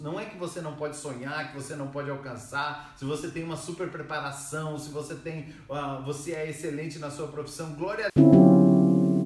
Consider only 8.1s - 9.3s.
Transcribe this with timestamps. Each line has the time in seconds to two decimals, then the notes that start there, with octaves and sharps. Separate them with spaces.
8.16 D3 C4 C#4 E4 F4
8.33 F#3 B3 C#4 F4 G4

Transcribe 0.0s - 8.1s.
Não é que você não pode sonhar, que você não pode alcançar, se você tem uma super preparação, se você tem, uh, você é excelente na sua profissão, glória a